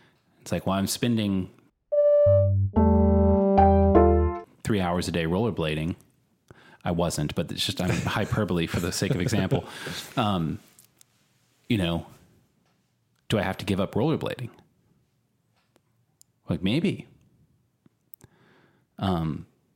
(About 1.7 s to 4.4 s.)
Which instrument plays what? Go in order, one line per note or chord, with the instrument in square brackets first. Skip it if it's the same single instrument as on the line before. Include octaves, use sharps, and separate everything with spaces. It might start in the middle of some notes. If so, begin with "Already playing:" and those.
[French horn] D5
[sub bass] G2
[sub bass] E2 [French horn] G3 [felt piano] A3
[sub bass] E2 [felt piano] G5
[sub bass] D#2 [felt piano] F4 A4